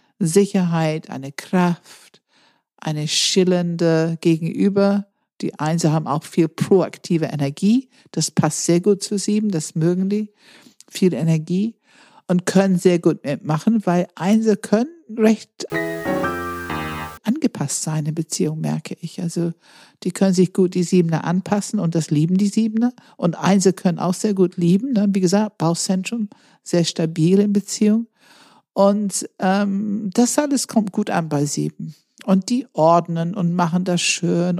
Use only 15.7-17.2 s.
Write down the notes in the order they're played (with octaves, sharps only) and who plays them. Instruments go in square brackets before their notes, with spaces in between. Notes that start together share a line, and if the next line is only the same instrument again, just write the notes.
[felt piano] E3 E4 B6 [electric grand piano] G#4 A#6
[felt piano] E2 D#3 F#3 [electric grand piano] C#4 C#5
[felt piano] F2 [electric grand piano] D6 E6 G6
[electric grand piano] D#2